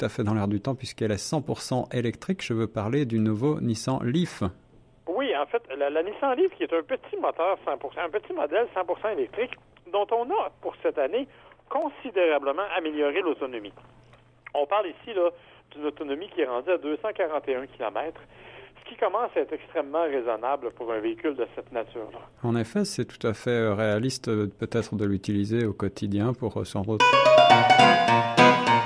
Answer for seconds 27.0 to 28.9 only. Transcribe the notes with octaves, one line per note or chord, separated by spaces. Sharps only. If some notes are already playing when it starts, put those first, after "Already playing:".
B4
C#5
D#5
F5
A#2 F#5
F#5
F3 G#3 B3 F5
A#2
F3 G#3 B3
A#2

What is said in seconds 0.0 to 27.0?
à fait dans l'air du temps puisqu'elle est 100% électrique. Je veux parler du nouveau Nissan Leaf. Oui, en fait, la, la Nissan Leaf qui est un petit moteur 100%, un petit modèle 100% électrique dont on a pour cette année considérablement améliorer l'autonomie. On parle ici d'une autonomie qui est rendue à 241 km, ce qui commence à être extrêmement raisonnable pour un véhicule de cette nature-là. En effet, c'est tout à fait euh, réaliste euh, peut-être de l'utiliser au quotidien pour euh, son au